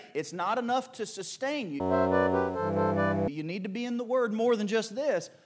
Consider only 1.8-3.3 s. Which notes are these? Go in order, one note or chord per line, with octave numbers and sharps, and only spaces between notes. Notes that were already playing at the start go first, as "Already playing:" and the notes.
Already playing: F#2 F#3
C5 E5
B4 D5
G4 B4
G2 E3 A4 C5
A4 C5
B4 D5